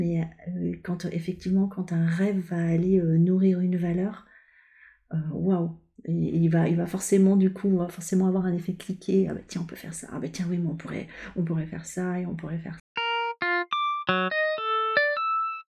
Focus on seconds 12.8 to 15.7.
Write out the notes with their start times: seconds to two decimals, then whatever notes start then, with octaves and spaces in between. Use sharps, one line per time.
12.97 A#4
13.42 F4
13.73 D6
14.09 F#3
14.31 D#5
14.58 A4
14.97 D5
15.17 E6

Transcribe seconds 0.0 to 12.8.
Mais euh, quand effectivement, quand un rêve va aller euh, nourrir une valeur, euh, waouh, wow. Il va, il va forcément du coup, on va forcément avoir un effet cliqué. Ah bah tiens, on peut faire ça. Ah bah tiens, oui, mais on pourrait, on pourrait faire ça et on pourrait faire